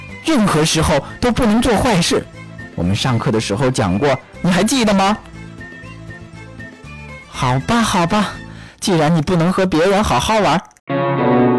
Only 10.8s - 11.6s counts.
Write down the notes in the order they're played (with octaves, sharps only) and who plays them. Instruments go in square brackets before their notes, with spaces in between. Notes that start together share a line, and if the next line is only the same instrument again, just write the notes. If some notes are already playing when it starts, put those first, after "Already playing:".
[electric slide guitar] C#3 [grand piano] F3
[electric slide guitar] B2 [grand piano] A#3 D4 F#4 A4